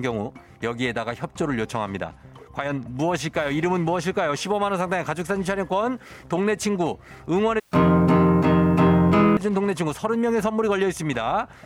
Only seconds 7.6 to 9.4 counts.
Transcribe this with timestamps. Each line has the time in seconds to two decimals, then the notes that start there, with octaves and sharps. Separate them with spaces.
7.73 F2 C3 D#3
8.08 F2 C3 D#3
8.42 F2 C3 D#3
8.77 F2 C3 D#3
9.13 E3 G#3